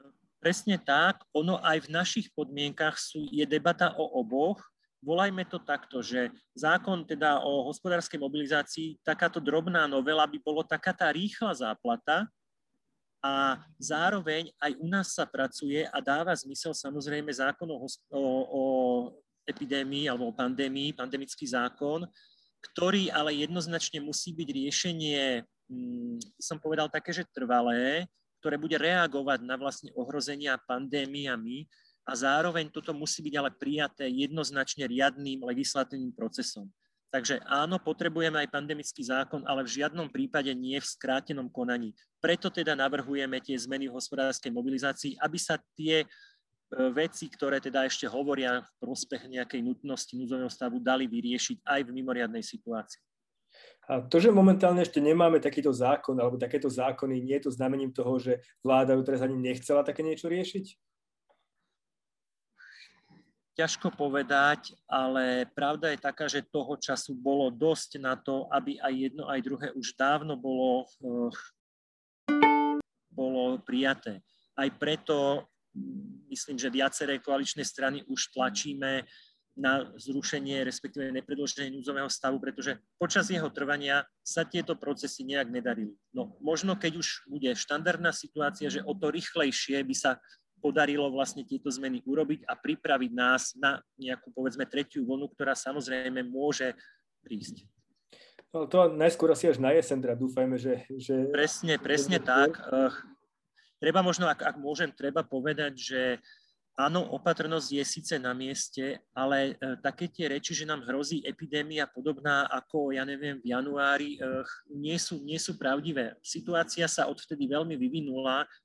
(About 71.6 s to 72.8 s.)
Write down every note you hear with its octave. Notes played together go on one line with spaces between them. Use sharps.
D4
A4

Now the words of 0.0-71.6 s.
Presne tak. Ono aj v našich podmienkach sú, je debata o oboch. volajme to takto, že zákon teda o hospodárskej mobilizácii, takáto drobná novela by bolo taká tá rýchla záplata a zároveň aj u nás sa pracuje a dáva zmysel samozrejme zákon o, o, epidémii alebo o pandémii, pandemický zákon, ktorý ale jednoznačne musí byť riešenie, hm, som povedal také, že trvalé, ktoré bude reagovať na vlastne ohrozenia pandémiami a zároveň toto musí byť ale prijaté jednoznačne riadným legislatívnym procesom. Takže áno, potrebujeme aj pandemický zákon, ale v žiadnom prípade nie v skrátenom konaní. Preto teda navrhujeme tie zmeny v hospodárskej mobilizácii, aby sa tie e, veci, ktoré teda ešte hovoria v prospech nejakej nutnosti núdzového stavu, dali vyriešiť aj v mimoriadnej situácii. A to, že momentálne ešte nemáme takýto zákon alebo takéto zákony, nie je to znamením toho, že vláda teraz ani nechcela také niečo riešiť? ťažko povedať, ale pravda je taká, že toho času bolo dosť na to, aby aj jedno, aj druhé už dávno bolo, eh,